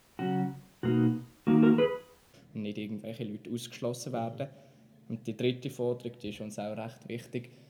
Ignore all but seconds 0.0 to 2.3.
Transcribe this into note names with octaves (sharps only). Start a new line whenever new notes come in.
C#3 F#3 C#4 F#4
B2 A#3 D#4 F#4
D#3 A#3 D#4 F#4
F#4 A#4
G#4 B4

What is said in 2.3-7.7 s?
und nicht irgendwelche Leute ausgeschlossen werden. Und die dritte Forderung, die ist uns auch recht wichtig,